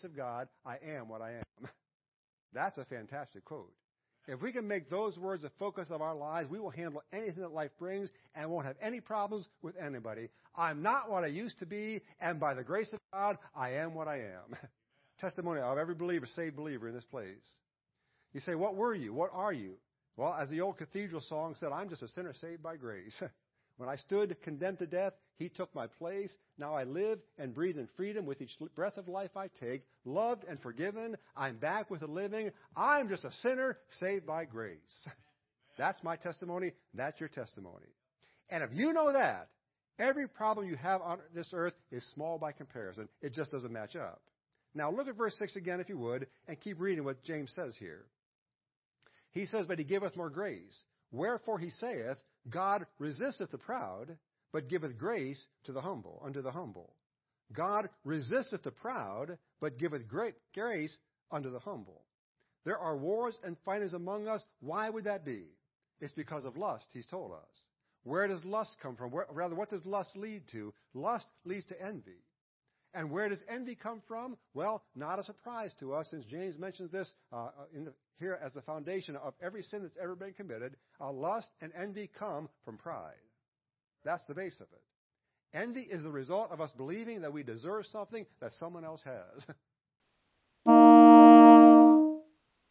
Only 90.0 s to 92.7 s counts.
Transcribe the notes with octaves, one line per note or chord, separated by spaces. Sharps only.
A#3 D#4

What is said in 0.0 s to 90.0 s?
of God, I am what I am. That's a fantastic quote. If we can make those words the focus of our lives, we will handle anything that life brings and won't have any problems with anybody. I'm not what I used to be, and by the grace of God, I am what I am. Testimony of every believer, saved believer in this place. You say, what were you? What are you? Well, as the old cathedral song said, I'm just a sinner saved by grace. when I stood condemned to death, He took my place. Now I live and breathe in freedom with each breath of life I take. Loved and forgiven. I'm back with the living. I'm just a sinner saved by grace. That's my testimony. That's your testimony. And if you know that, every problem you have on this earth is small by comparison. It just doesn't match up. Now look at verse 6 again, if you would, and keep reading what James says here. He says, But he giveth more grace. Wherefore he saith, God resisteth the proud, but giveth grace to the humble, unto the humble. God resisteth the proud, but giveth great grace unto the humble. There are wars and fightings among us. Why would that be? It's because of lust, he's told us. Where does lust come from? Where, rather, what does lust lead to? Lust leads to envy. And where does envy come from? Well, not a surprise to us, since James mentions this uh, the, here as the foundation of every sin that's ever been committed. Uh, lust and envy come from pride. That's the base of it. Envy is the result of us believing that we deserve something that someone else has.